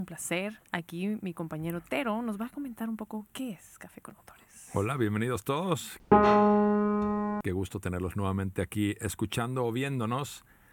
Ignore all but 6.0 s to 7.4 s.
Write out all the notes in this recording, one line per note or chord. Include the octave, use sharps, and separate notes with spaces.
G#3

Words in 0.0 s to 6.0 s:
un placer. Aquí mi compañero Tero nos va a comentar un poco qué es Café con Autores. Hola, bienvenidos todos.